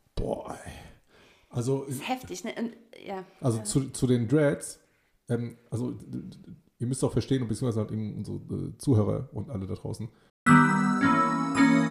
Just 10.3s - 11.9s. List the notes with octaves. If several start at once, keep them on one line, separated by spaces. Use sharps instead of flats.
D#3 G3 B3 E6
E3 A#3 C#4
E3 A#3 C#4 D#6